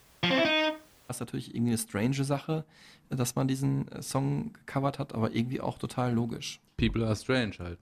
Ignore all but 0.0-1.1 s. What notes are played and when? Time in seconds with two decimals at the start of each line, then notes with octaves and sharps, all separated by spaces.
0.23 F3
0.31 C4
0.38 E4
0.45 D#4